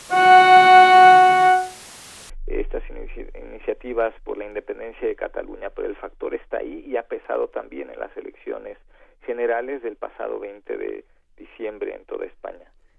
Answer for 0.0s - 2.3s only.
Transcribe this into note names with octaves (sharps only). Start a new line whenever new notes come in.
F#4 F#5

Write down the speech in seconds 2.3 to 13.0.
estas iniciativas por la independencia de Cataluña, pero el factor está ahí y ha pesado también en las elecciones generales del pasado 20 de diciembre en toda España.